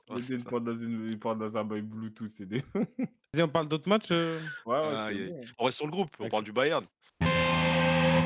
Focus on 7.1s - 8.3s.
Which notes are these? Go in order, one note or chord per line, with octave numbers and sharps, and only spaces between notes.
E2 C5